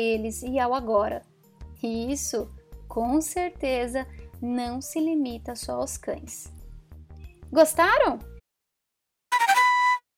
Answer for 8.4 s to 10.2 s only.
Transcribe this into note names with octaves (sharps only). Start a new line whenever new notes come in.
B5
A#5
G5
B5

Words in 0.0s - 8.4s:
eles e ao agora. E isso, com certeza, não se limita só aos cães. Gostaram?